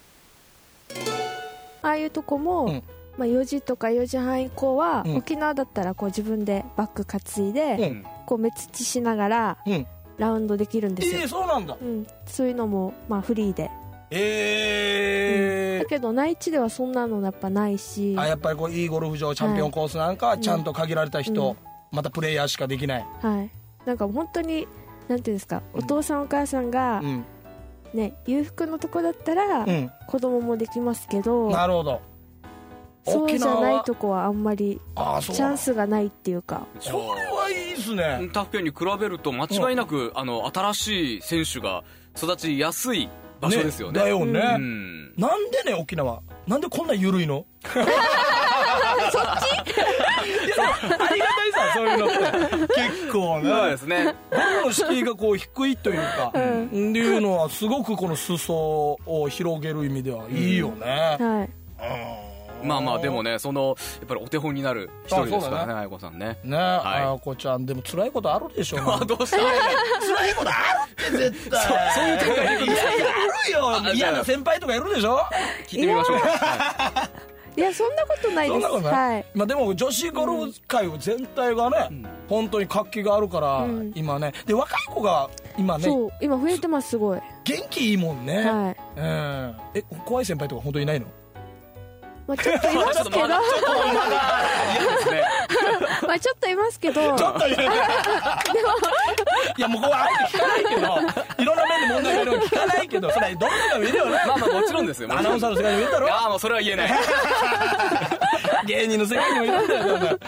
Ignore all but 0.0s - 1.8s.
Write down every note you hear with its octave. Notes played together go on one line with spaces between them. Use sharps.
C#5
F4
A5
A4
F#5